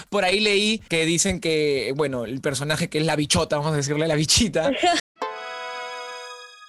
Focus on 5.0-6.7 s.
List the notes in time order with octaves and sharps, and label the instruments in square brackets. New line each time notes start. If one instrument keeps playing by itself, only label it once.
[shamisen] A4 C5 [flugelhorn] B4 [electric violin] E5 F#5 [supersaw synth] D#6 G#6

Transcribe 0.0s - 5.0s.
Por ahí leí que dicen que, bueno, el personaje que es la bichota, vamos a decirle la bichita,